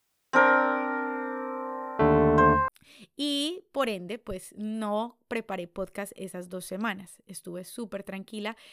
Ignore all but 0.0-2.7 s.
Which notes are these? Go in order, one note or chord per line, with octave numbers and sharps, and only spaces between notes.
C4 D4 A#4
D#2 D3 A3
C5